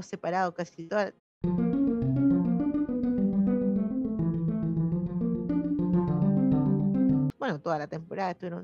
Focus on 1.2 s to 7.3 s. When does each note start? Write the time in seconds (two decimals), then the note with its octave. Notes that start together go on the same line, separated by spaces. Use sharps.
1.44 F3
1.58 A#3
1.73 C#4
1.87 A#3
2.02 C3
2.16 C#4
2.30 F3
2.45 A#3
2.60 D4
2.74 D4
2.89 B3
3.03 B3
3.18 G3
3.33 G3
3.47 B3
3.61 G3
3.76 A3
3.91 C4
4.05 A3
4.19 E3
4.34 E3
4.48 A3
4.63 E3
4.77 E3
4.92 F3
5.06 F3
5.21 A#3
5.35 F3
5.49 D4
5.64 D4
5.79 F3
5.93 F3
6.08 D3
6.22 G3
6.37 C4
6.52 D3
6.66 G3
6.80 G3
6.94 C4
7.09 D3